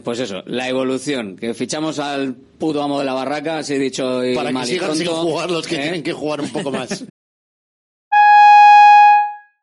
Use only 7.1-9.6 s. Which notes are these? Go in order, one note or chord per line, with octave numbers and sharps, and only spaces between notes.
G#5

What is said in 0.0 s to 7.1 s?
Pues eso, la evolución. Que fichamos al puto amo de la barraca, así he dicho y Para que sigan sin jugar los que ¿eh? tienen que jugar un poco más.